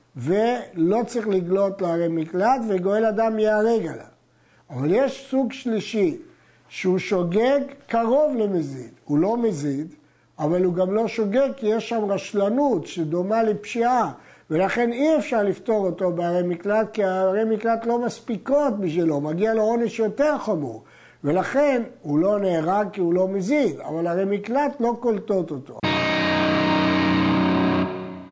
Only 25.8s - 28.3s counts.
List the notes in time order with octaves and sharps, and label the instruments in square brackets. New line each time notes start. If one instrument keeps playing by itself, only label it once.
[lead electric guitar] F#2 D#4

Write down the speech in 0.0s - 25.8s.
ולא צריך לגלות לערי מקלט וגואל אדם ייהרג עליו. אבל יש סוג שלישי, שהוא שוגג קרוב למזיד. הוא לא מזיד, אבל הוא גם לא שוגג כי יש שם רשלנות שדומה לפשיעה, ולכן אי אפשר לפתור אותו בערי מקלט, כי הערי מקלט לא מספיקות בשבילו, מגיע לו עונש יותר חמור. ולכן הוא לא נהרג כי הוא לא מזיד, אבל ערי מקלט לא קולטות אותו.